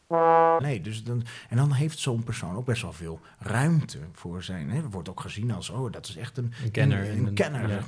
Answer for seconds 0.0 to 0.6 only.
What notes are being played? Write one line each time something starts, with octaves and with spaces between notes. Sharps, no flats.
E3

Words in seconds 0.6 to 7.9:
Nee, dus dan, en dan heeft zo'n persoon ook best wel veel ruimte voor zijn. Hè. Dat wordt ook gezien als, oh, dat is echt een, Een kenner Een, kenner, zeg